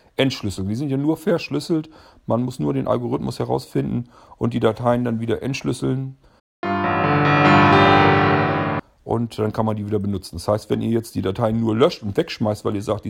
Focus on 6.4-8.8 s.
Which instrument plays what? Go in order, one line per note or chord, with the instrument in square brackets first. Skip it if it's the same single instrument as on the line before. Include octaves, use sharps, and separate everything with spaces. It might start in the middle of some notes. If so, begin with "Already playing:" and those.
[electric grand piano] G2 F4
A1
D3
A1
G2 F4
A1
G4
D3
A#4
A1
A2
A1